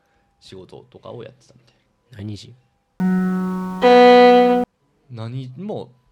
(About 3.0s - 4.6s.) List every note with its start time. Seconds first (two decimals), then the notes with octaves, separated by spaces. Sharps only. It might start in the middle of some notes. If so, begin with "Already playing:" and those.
Already playing: F#3
3.82 B3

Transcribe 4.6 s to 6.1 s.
な何も